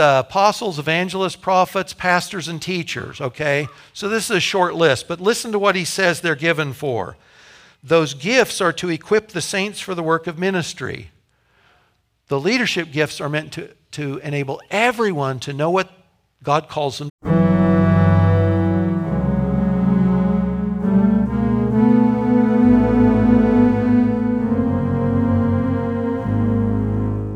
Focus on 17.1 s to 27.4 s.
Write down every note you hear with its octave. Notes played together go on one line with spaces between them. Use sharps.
G1 G2 E3 F#3
C#2 C3 F#3 G#3
C#2 B2 G3 A3
G#3 A#3
A3 B3
A1 G#2
G1 F#2 C#3 A#3 C4
G#1 G#2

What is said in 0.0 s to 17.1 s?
uh, apostles, evangelists, prophets, pastors, and teachers, okay? So this is a short list, but listen to what he says they're given for. Those gifts are to equip the saints for the work of ministry. The leadership gifts are meant to, to enable everyone to know what God calls them